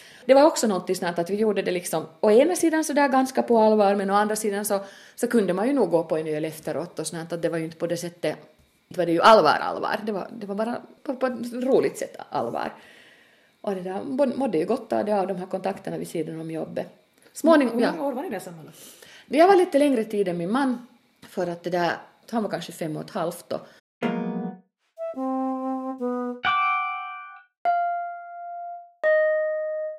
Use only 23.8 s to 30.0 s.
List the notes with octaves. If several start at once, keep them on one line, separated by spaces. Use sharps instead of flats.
F3 F#3 G#3 A#3 B3
E5
C4
B3
F#5 G5 D6 E6
F5
D#5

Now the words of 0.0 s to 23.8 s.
det var också något sånt att vi gjorde det liksom å ena sidan så där ganska på allvar men å andra sidan så, så kunde man ju nog gå på en öl efteråt och sånt att det var ju inte på det sättet, det var det ju allvar allvar, det var, det var bara på, på ett roligt sätt allvar. Och det där mådde ju gott av det av de här kontakterna vid sidan om jobbet. Småningom, Hur många år var ni där sammanlagt? Jag var lite längre tid än min man för att det där, han var kanske fem och ett halvt då